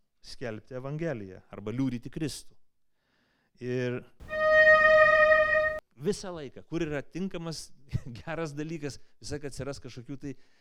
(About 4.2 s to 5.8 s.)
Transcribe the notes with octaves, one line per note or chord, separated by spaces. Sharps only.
D#5